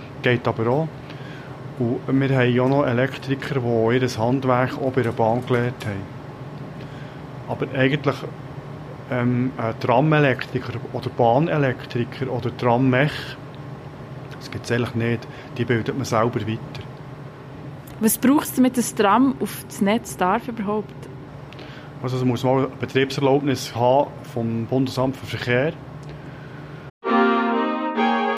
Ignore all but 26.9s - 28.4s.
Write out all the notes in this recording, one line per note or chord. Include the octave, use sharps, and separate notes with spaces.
A#3 C4 F4 G4 A#4
C4 D#4
A#3 G#4 C#5 G5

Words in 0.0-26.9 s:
geht aber auch. Und wir haben auch noch Elektriker, die ihr Handwerk auch bei der Bahn gelernt haben. Aber eigentlich ähm, ein Tramelektriker oder Bahnelektriker oder Trammech, das gibt es eigentlich nicht, die bildet man selber weiter. Was braucht es, damit das Tram auf das Netz darf überhaupt? Also muss mal eine Betriebserlaubnis haben vom Bundesamt für Verkehr